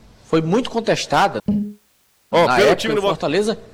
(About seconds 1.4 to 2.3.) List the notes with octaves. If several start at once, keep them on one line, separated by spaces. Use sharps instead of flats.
G#3